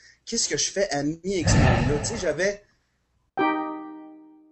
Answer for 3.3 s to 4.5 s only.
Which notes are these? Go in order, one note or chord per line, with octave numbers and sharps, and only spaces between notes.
D#4 G4 G5